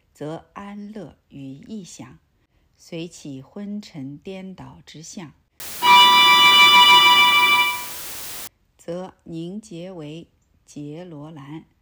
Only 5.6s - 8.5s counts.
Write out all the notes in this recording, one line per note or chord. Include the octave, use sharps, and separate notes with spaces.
B5 D6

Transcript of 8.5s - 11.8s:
则凝结为结罗兰，